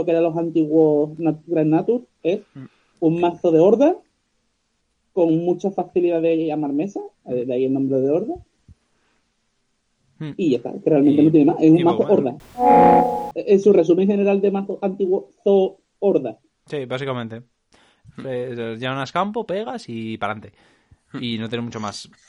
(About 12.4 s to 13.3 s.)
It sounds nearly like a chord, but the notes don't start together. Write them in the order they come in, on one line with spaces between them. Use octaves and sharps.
B3 C#4 A#3 F3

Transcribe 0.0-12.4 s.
que eran los antiguos Nat- Grand Nature es un mazo de horda con mucha facilidad de llamar mesa, eh, de ahí el nombre de horda. Hmm. Y ya está, que realmente Y- no tiene más. Es un y mazo bueno. horda.